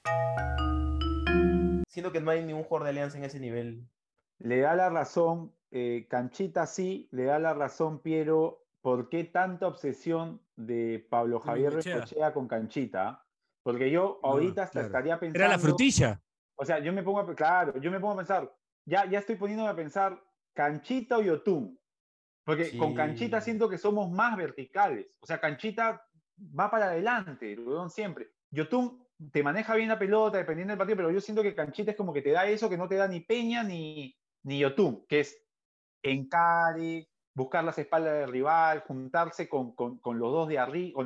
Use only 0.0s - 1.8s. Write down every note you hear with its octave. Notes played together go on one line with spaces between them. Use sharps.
B2 E5 G#5 A#6
D2 G6
D#4
E4
F3 F#3 C4 F4